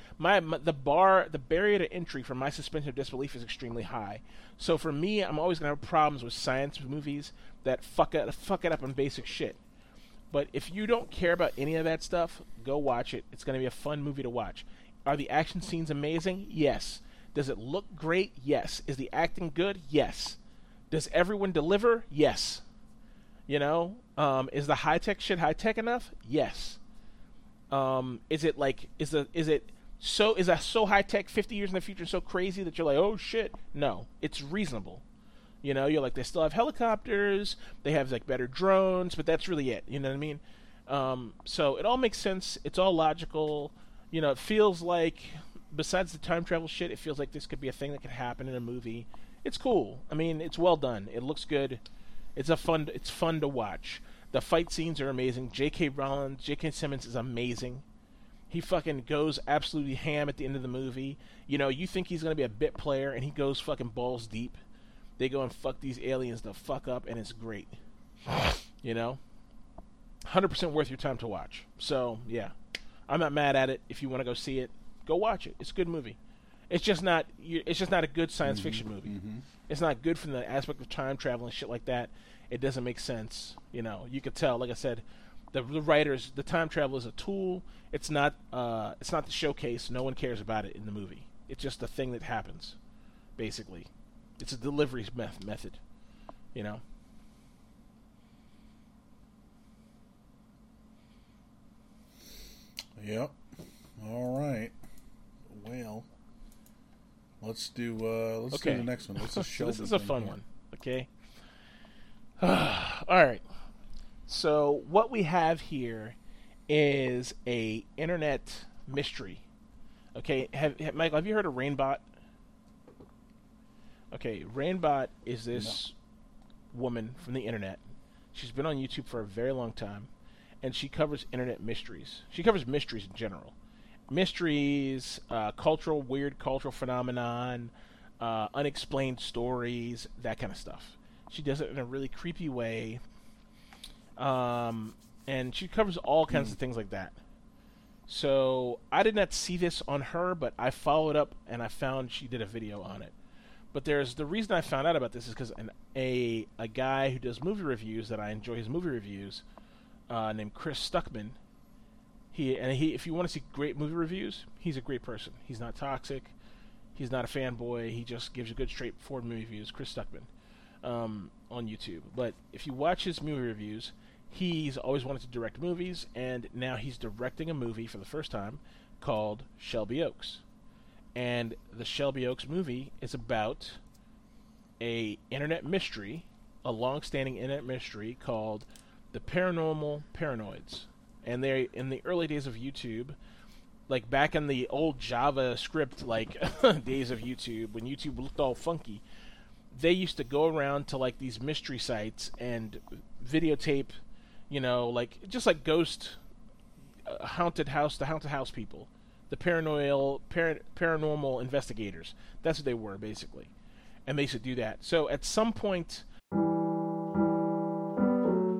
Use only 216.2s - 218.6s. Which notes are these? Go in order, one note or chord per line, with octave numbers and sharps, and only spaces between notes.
E3 G3
E3 G3
G3 B3
F#3 A3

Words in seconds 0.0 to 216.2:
my, my, the bar the barrier to entry for my suspension of disbelief is extremely high. So for me i'm always to have problems with science movies that fuck it fuck it up on basic shit. But if you don't care about any of that stuff go watch it. It's to be a fun movie to watch. Are the action scenes amazing? Yes. Does it look great? Yes. Is the acting good? Yes. Does everyone deliver? Yes you know, um, is the high tech shit high tech enough? Yes. Um, is it like is the is it so is that so high tech 50 years in the future so crazy that you're like oh shit. No. It's reasonable. You know you're like they still have helicopters they have like better drones but that's really it. You know what i mean? Um, so it all makes sense. It's all logical. You know it feels like besides the time travel shit it feels like this could be a thing that could happen in a movie. It's cool. I mean it's well done. It looks good it's a fun. It's fun to watch. The fight scenes are amazing. J.K. Rowling, J.K. Simmons is amazing. He fucking goes absolutely ham at the end of the movie. You know, you think he's gonna be a bit player, and he goes fucking balls deep. They go and fuck these aliens the fuck up, and it's great. you know, hundred percent worth your time to watch. So yeah, I'm not mad at it. If you want to go see it, go watch it. It's a good movie. It's just not. It's just not a good science mm-hmm, fiction movie. Mm-hmm. It's not good from the aspect of time travel and shit like that. It doesn't make sense. You know, you could tell. Like I said, The, the writers, the time travel is a tool. It's not. Uh, it's not the showcase. No one cares about it in the movie. It's just a thing that happens, basically. It's a delivery meth- method. You know. Yep. All right. Well, let's do. Uh, let's Okay. do the next one. What's the so this is a fun here? one. Okay. All right. So what we have here is a internet mystery. Okay, have, have Michael, have you heard of Reignbot? Okay, Reignbot is this woman from the internet. She's been on YouTube for a very long time, and she covers internet mysteries. She covers mysteries in general, mysteries, uh, cultural weird cultural phenomenon, uh, unexplained stories, that kind of stuff. She does it in a really creepy way, um, and she covers all kinds of things like that. So I did not see this on her, but I followed up and I found she did a video on it. But there's the reason I found out about this is because a a guy who does movie reviews that I enjoy his movie reviews, uh, named Chris Stuckman. He and he, if you want to see great movie reviews, he's a great person. He's not toxic. He's not a fanboy. He just gives you good, straightforward movie reviews. Chris Stuckman um, on YouTube. But if you watch his movie reviews, he's always wanted to direct movies, and now he's directing a movie for the first time called Shelby Oaks. And the Shelby Oaks movie is about a internet mystery, a long-standing internet mystery called the Paranormal Paranoids. And they in the early days of YouTube, like back in the old JavaScript like days of YouTube when YouTube looked all funky, they used to go around to like these mystery sites and videotape, you know, like just like ghost uh, haunted house, the haunted house people, the paranoid par- paranormal investigators. That's what they were basically, and they used to do that. So at some point